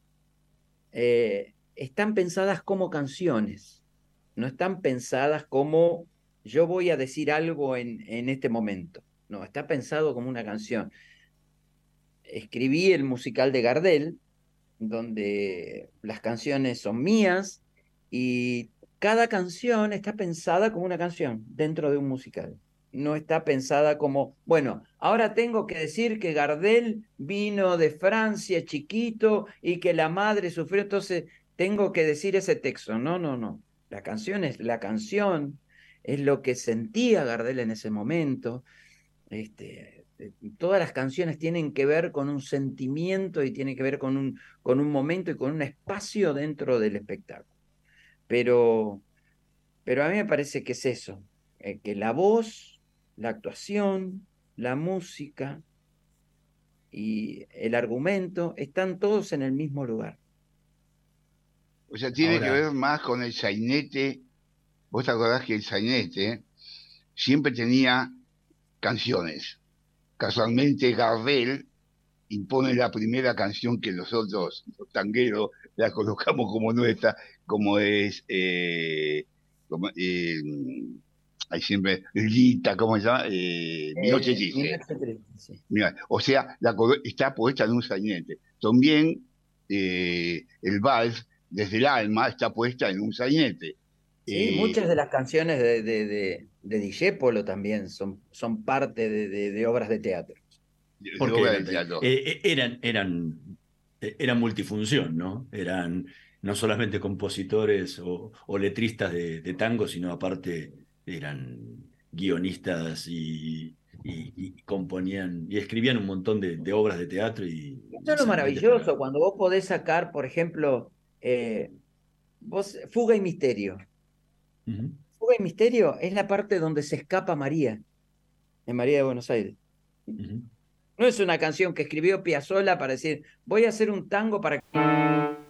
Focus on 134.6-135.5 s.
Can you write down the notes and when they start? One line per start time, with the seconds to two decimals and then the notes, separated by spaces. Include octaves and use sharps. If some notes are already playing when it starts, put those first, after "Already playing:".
134.75 D3 D#3 A4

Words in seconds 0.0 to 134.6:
eh, están pensadas como canciones, no están pensadas como yo voy a decir algo en, en este momento. No, está pensado como una canción. Escribí el musical de Gardel, donde las canciones son mías y cada canción está pensada como una canción dentro de un musical no está pensada como, bueno, ahora tengo que decir que Gardel vino de Francia chiquito y que la madre sufrió, entonces tengo que decir ese texto. No, no, no. La canción es la canción, es lo que sentía Gardel en ese momento. Este, eh, todas las canciones tienen que ver con un sentimiento y tienen que ver con un, con un momento y con un espacio dentro del espectáculo. Pero, pero a mí me parece que es eso, eh, que la voz la actuación, la música y el argumento están todos en el mismo lugar. O sea, tiene que ver más con el sainete. Vos te acordás que el sainete siempre tenía canciones. Casualmente Gardel impone la primera canción que nosotros, los tangueros, la colocamos como nuestra, como es eh, eh, hay siempre Lita, ¿cómo se llama? Eh, eh Mira, o sea, la, está puesta en un sainete. También eh, el vals, desde el alma, está puesta en un sainete. Sí, Eh, muchas de las canciones de, de, de, de Discépolo también son, son parte de, de- de obras de teatro. Porque de teatro. eh, eran, eran, eran multifunción, ¿no? Eran no solamente compositores o, o letristas de, de tango, sino aparte eran guionistas y, y- y componían y escribían un montón de, de obras de teatro. Y, Esto es lo maravilloso, cuando vos podés sacar, por ejemplo, eh, vos, Fuga y Misterio. Fuga y Misterio es la parte donde se escapa María, en María de Buenos Aires. No es una canción que escribió Piazzolla para decir, voy a hacer un tango para